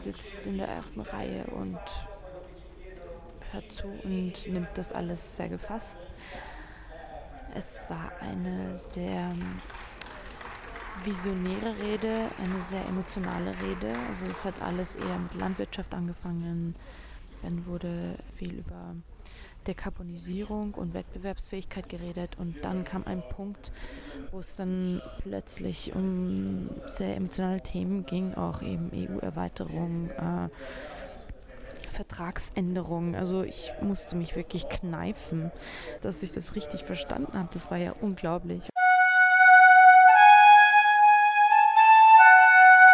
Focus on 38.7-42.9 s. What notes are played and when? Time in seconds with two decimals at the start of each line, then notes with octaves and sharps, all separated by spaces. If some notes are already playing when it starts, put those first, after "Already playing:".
38.76 F#5
40.07 A5
40.14 G#5
40.82 G#5
41.50 A5
41.76 A5
42.19 F#5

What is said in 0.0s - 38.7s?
sitzt in der ersten Reihe und hört zu und nimmt das alles sehr gefasst. Es war eine sehr visionäre Rede, eine sehr emotionale Rede. Also es hat alles eher mit Landwirtschaft angefangen. Dann wurde viel über Dekarbonisierung und Wettbewerbsfähigkeit geredet und dann kam ein Punkt, wo es dann plötzlich um sehr emotionale Themen ging, auch eben EU-Erweiterung, äh, Vertragsänderungen. Also ich musste mich wirklich kneifen, dass ich das richtig verstanden habe. Das war ja unglaublich.